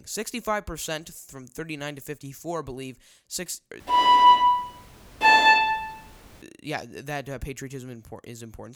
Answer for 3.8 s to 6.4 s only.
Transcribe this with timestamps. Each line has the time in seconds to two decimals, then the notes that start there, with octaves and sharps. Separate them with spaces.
3.90 B5
5.22 A5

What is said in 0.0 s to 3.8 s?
65% from 39 to 54 believe six